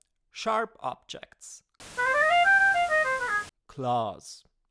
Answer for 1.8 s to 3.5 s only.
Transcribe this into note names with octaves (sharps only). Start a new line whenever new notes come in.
B4
C5
D5
D#5
F5
G5
G5
F5
D#5
C5
B4
G#4